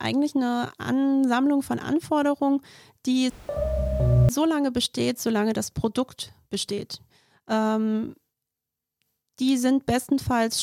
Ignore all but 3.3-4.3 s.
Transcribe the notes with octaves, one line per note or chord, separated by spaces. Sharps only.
D5
C2 D#5
C2
B2 D5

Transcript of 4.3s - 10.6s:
so lange besteht, solange das Produkt besteht. Ähm, die sind bestenfalls